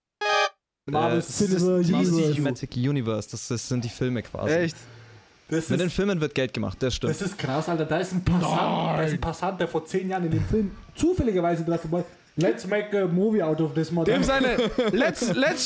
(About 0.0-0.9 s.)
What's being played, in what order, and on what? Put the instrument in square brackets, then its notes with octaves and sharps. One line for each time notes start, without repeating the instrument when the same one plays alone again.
[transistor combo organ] G#4
D#5
G5
D5